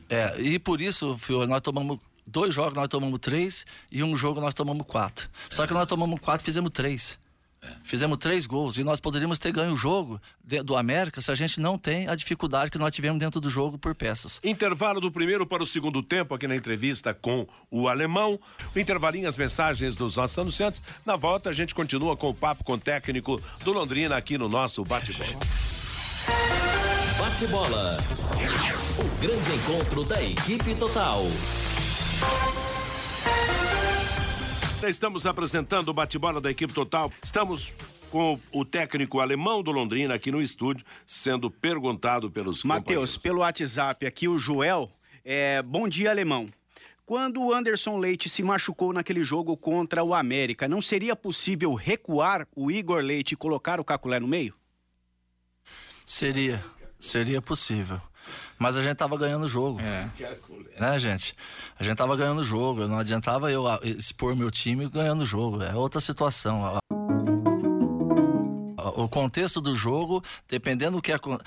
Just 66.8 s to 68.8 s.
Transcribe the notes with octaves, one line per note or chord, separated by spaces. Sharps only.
G#3
A2 C#4
A2 D#4
F#3 E4
F#3 D#4
E2
E3
E4
C#3 D#4
G#3